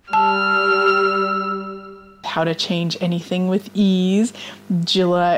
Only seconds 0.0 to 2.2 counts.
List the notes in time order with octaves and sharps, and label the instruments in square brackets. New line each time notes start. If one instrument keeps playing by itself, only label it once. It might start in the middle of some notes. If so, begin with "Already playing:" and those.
[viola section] G3 [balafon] A5 [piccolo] E6 [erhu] F6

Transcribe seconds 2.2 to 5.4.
How to Change Anything with Ease. July,